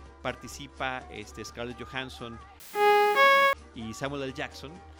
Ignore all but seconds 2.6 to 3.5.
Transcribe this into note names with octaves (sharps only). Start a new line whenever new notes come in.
G#4
C#5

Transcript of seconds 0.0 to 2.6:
participa este, Scarlett Johansson